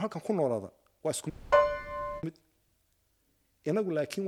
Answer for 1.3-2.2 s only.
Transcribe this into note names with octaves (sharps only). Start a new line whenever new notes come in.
D5 C6 F#6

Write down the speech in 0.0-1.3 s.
halkan ku noolaado waa isku